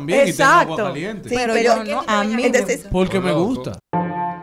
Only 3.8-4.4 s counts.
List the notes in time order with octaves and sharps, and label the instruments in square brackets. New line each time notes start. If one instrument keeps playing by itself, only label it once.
[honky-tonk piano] F3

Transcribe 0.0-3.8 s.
Exacto. pero pero- no, a mí Entonces. Porque me gusta.